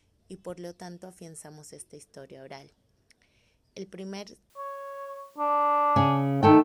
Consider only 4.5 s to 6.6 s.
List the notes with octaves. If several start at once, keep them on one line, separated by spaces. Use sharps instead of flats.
C#5
D4
C#3 G#4
D#3 A3 A4 G5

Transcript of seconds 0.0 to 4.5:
y por lo tanto afianzamos esta historia oral. El primer